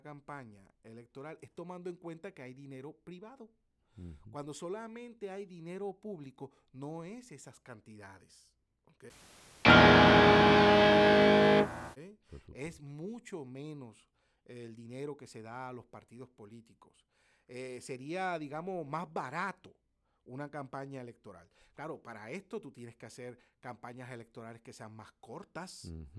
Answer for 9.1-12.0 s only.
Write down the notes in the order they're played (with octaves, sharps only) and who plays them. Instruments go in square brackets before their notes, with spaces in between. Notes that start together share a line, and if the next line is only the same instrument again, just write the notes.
[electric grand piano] A#1 E2 F6 [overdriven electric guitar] D#3 G#3